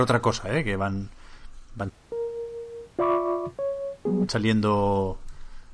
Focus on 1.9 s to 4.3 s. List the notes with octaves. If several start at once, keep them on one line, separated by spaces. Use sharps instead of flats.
A#4
F4 D5 E5 B5 C#6 D6
C#5
F#3 G3 B3 G#4